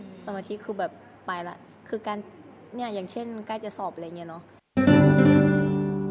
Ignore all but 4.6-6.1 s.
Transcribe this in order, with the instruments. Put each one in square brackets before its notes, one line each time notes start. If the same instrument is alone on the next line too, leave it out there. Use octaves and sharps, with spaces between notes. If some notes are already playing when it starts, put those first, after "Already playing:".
[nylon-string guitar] C4
[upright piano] D2 D3 G3 [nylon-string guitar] D4
[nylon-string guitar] C4
D4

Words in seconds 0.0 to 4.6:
สมาธิคือแบบไปละคือการเนี่ยอย่างเช่นใกล้จะสอบอะไรเงี้ยเนาะ